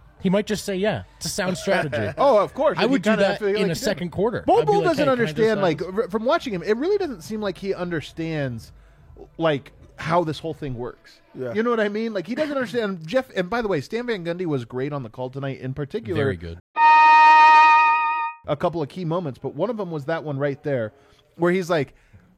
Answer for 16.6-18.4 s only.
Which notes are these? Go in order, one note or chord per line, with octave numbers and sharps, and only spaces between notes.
A#5 D#6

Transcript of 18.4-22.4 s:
A couple of key moments, but one of them was that one right there, where he's like.